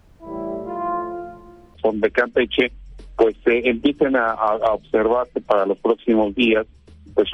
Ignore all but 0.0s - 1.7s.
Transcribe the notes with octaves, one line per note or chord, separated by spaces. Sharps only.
A2 E3 G3 E4
A2 F3 F4